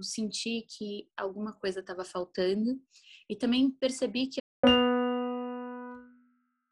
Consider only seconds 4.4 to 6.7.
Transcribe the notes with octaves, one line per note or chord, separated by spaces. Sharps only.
B3 F7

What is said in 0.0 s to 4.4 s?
senti que alguma coisa estava faltando e também percebi que